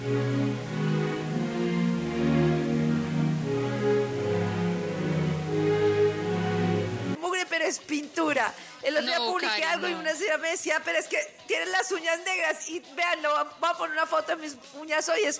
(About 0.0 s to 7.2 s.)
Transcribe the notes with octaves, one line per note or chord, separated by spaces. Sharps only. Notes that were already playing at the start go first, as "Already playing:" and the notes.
Already playing: B2 G#3 C#4
D#3 G#3 B3 F#4
F3 A#3 F4
D#2 D#3 A#3 C#4 F4
F#2 D#3 A#3
B2 G#3 C#4 G#4
G#2 F3 G#3 B3
F2 D#3 F#3 B3
G#2 D#3 G#3 D#4 G#4
G#2 F3 G#3 B3 F#4
A#2 F#3 C#4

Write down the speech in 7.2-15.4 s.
mugre, pero es pintura. El otro día publiqué Karen, algo y una señora me decía, pero es que tienen las uñas negras y vean, lo voy a poner una foto de mis uñas hoy, es